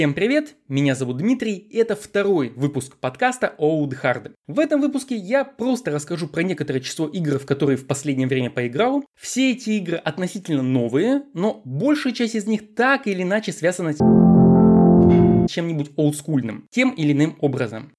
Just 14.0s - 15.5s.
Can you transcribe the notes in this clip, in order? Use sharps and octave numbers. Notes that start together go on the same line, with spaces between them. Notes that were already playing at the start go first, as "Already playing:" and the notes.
Already playing: F2 C3 F3 A3 G4
F2
C3
A3
F3
A#1
A2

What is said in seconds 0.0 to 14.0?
Всем привет, меня зовут Дмитрий, и это второй выпуск подкаста Old Hard. В этом выпуске я просто расскажу про некоторое число игр, в которые в последнее время поиграл. Все эти игры относительно новые, но большая часть из них так или иначе связана с